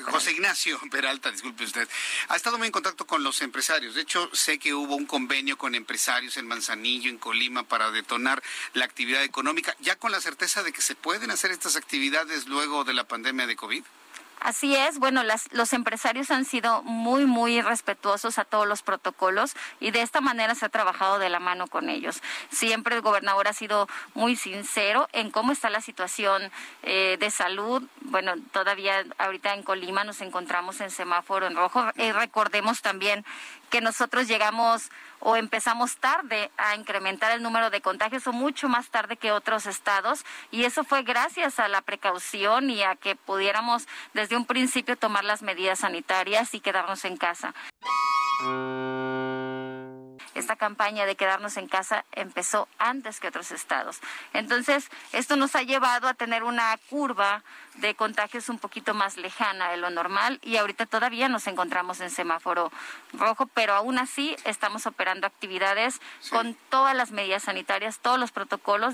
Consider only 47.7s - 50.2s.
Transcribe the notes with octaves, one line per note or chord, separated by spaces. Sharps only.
B5 C#6 D#6
C3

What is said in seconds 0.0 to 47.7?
José Ignacio Peralta, disculpe usted, ha estado muy en contacto con los empresarios. De hecho, sé que hubo un convenio con empresarios en Manzanillo, en Colima, para detonar la actividad económica, ya con la certeza de que se pueden hacer estas actividades luego de la pandemia de COVID. Así es, bueno, las, los empresarios han sido muy, muy respetuosos a todos los protocolos y de esta manera se ha trabajado de la mano con ellos. Siempre el gobernador ha sido muy sincero en cómo está la situación eh, de salud. Bueno, todavía ahorita en Colima nos encontramos en semáforo en rojo. Eh, recordemos también que nosotros llegamos o empezamos tarde a incrementar el número de contagios o mucho más tarde que otros estados y eso fue gracias a la precaución y a que pudiéramos desde un principio tomar las medidas sanitarias y quedarnos en casa.